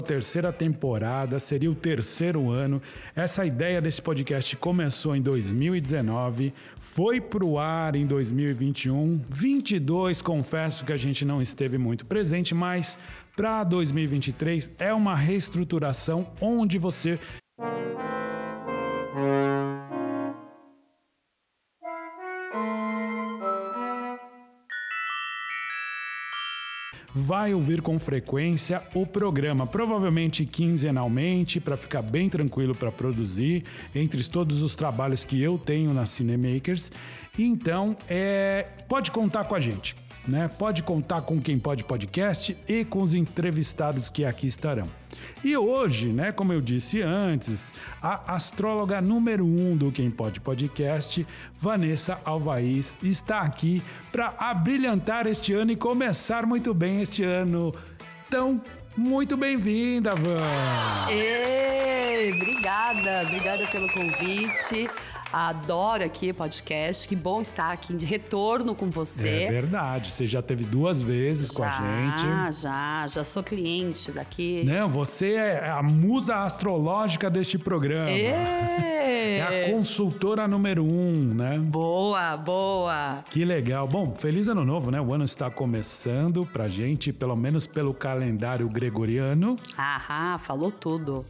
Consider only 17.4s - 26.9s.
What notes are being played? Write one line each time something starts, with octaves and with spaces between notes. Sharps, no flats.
B2 D3 F#3 A#3
A1 D#3 A3 C4 B4
E2 C#3 A#3 A#4 C5
C#3
A#2 C#4 D#4 F4
E4 F5
F#4
A3 A#4 C6
G3 E6
B3
F#6 A6 A#6
E6 B6 E7
D6 G7
A#6 C#7 D7
G#6 E7
D6 F6 G7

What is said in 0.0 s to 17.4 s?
terceira temporada, seria o terceiro ano. Essa ideia desse podcast começou em 2019, foi para o ar em 2021, 22, confesso que a gente não esteve muito presente, mas para 2023 é uma reestruturação onde você